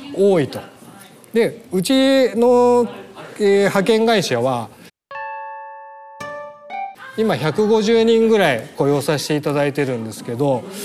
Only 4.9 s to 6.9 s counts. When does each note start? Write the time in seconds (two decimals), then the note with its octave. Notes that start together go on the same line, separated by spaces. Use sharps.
5.11 C#5 A5
6.20 D5
6.70 F#5 G5